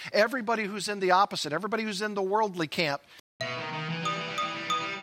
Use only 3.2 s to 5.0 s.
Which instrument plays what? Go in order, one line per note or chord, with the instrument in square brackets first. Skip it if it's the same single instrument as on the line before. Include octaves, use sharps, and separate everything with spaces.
[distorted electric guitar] B2 [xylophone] E5
[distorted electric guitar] D#3
D#3
E3
[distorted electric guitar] G3 [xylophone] D#6
[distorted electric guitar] E3
G3
[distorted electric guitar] E3 [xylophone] D#6
[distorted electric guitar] G3
[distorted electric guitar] E3 [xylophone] D#6
[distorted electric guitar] G3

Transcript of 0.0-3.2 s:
Everybody who's in the opposite, everybody who's in the worldly camp,